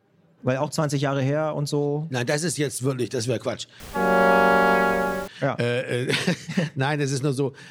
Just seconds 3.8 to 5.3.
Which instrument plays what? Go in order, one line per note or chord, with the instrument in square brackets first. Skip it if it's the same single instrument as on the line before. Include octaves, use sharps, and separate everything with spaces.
[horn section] F#3 G3 A#3 C#4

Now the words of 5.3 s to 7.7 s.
Ja. Äh, äh, Nein, es ist nur so,